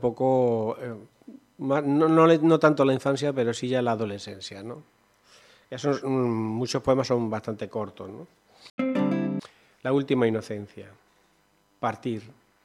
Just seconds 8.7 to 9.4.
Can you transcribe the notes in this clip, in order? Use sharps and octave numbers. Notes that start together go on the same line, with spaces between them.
C4
D3 G3 C4 D4
E4